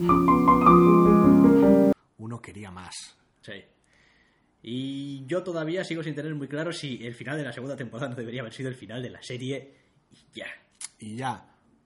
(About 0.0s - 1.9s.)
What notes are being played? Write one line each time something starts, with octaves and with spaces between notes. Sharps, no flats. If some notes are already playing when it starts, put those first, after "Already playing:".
Already playing: F3
C#3 D6
B3 C6
B3 C6
D#6
F3 D6
G#3
G#3
C#3
A#3
G3